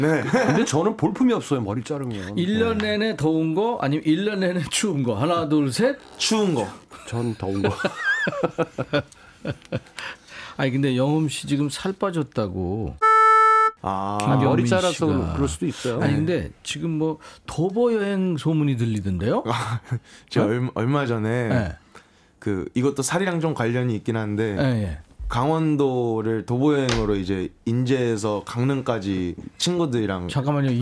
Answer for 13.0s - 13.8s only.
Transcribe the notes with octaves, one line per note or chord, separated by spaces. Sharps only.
A4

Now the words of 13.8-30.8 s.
아, 아, 머리 자라서. 그럴 수도 있어요. 아니 근데 지금 뭐 도보 여행 소문이 들리던데요? 제가 얼마, 얼마 전에 네. 그 이것도 살이랑 좀 관련이 있긴 한데 예, 예. 강원도를 도보 여행으로 이제 인제에서 강릉까지 친구들이랑 잠깐만요.